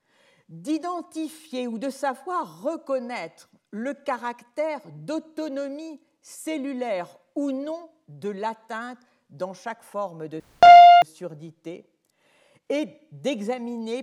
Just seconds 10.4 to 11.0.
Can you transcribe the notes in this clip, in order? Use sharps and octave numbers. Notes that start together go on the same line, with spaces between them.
F5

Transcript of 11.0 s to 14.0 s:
surdité et d'examiner